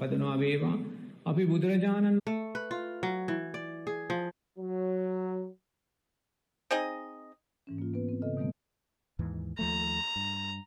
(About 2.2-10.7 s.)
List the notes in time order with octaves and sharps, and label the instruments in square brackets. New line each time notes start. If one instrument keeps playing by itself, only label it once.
[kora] A3
B4
F4
F#3
E3
D5
G#4
F3
[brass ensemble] F#3
[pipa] C4 D#4 G#4 D#5
[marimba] G#2 E3 C#4
A#3 F4
B3 B4
C4
C#3 A4 D#5
B2 D#3 G3 A3 B3
[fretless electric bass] D#2 G#2 E3
[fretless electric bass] D#2 F3 A3 [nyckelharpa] A#5
[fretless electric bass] G2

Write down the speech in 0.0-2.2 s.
හදනවා වේවා අපි බුදුරජාණන්